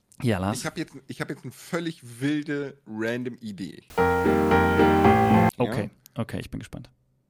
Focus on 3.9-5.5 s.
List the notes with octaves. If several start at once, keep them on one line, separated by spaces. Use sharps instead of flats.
F2 A#4
D#3 G3 A#3
F2 A#4
D#3 G3 A#3
A1 G4
A2 F3